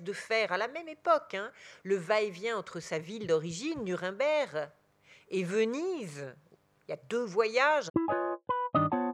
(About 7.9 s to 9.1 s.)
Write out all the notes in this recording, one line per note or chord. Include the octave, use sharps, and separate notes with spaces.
E4
F4 B4 C#5 D#5 G#5
B4
G2 D#3 G3 D4 D5 D#5
B3 F4 C5 C#5 F#5 A5